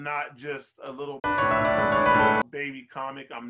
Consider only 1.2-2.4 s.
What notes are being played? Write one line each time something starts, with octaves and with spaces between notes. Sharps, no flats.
D4 B4
A2 C#5
E5
A2 D5
G#3 B4
D4 C#5
B4
A2 A4